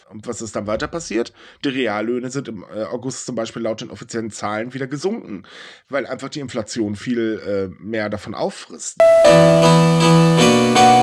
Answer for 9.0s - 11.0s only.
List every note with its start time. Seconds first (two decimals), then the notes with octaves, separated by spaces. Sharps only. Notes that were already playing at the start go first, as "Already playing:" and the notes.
Already playing: E5
9.25 E3 B3 E4 D5
9.62 E3 B3 E4
10.00 E3 B3 E4
10.38 B2 A#3 D4 F#4 B4
10.75 B2 A#3 D4 F#4 B4 F#5